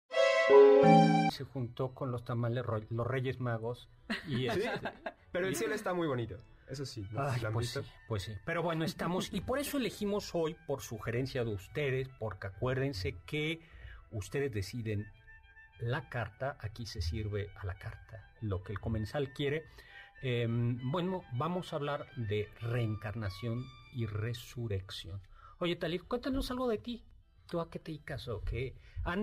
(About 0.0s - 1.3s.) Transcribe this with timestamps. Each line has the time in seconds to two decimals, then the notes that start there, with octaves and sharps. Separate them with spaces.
0.13 C5 C#5 E5
0.50 C4 C#4 G#4 B5
0.83 E3 A3 D4 G5